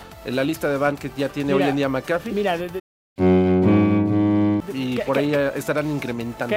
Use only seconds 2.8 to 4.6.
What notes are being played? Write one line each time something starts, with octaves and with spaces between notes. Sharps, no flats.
F#2
G#2
G#2